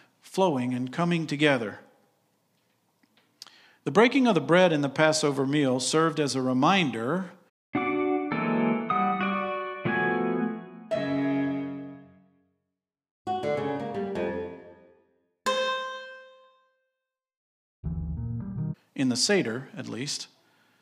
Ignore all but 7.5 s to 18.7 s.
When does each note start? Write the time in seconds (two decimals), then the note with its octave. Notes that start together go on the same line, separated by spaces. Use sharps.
7.75 D4 F#4 F#5 D6
8.32 E3 F#3 G#3 A#3 A4
8.90 G3 F#5 D#6
9.21 F#4 D5 C#6
9.85 F3 A3 B3 F#4 G#5
10.91 F#2 C#3 D#5 E5
13.27 F#4
13.43 D3
13.57 C#3
13.80 A#3
13.94 G3
14.15 F2
15.46 C5
17.84 F#1 D2 E3
18.17 A#2
18.42 G3
18.56 B2 D#3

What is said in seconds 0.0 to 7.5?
flowing and coming together. The breaking of the bread in the Passover meal served as a reminder,